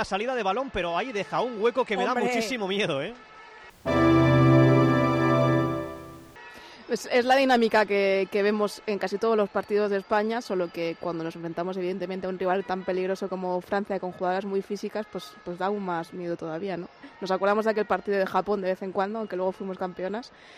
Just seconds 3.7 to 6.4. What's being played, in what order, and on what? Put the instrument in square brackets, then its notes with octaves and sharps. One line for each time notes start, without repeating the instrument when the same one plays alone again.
[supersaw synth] E2 C3 E4 D5 D6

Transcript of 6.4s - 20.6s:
Es, es la dinámica que, que vemos en casi todos los partidos de España, solo que cuando nos enfrentamos evidentemente a un rival tan peligroso como Francia con jugadas muy físicas, pues, pues da aún más miedo todavía, ¿no? Nos acordamos de aquel partido de Japón de vez en cuando, aunque luego fuimos campeonas,